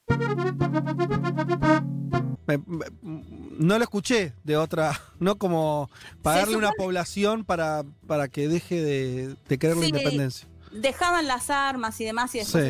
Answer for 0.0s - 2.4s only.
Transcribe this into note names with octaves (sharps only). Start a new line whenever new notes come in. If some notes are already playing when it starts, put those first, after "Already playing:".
C#3 F3 A#3 A#4
A#4
G#4
F4
F#4
C#3 F3 A#3 F4
D#4
D#4
F4
C#3 F3 A#3 G#4
F4
D#4
F4
C#3 F3 A#3 D#4
C3 D#3 A#3 F4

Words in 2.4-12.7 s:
me- me- no lo escuché de otra. No como pagarle una población para, para que deje de, de querer la independencia. dejaban las armas y demás y después Sí.